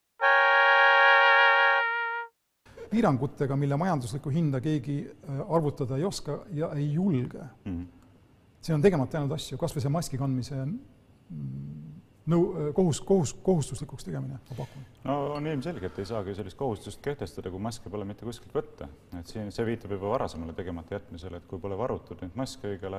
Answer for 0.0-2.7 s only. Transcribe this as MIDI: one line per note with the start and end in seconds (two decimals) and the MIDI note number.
0.22 2.23 70
0.22 1.78 73
0.22 1.78 79
0.22 1.78 80